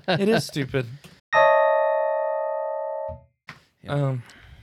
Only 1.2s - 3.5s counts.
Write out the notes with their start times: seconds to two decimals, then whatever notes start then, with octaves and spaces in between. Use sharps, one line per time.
1.33 C#5 D#5 E5 A5 D#6 A#6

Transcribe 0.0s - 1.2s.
it is stupid.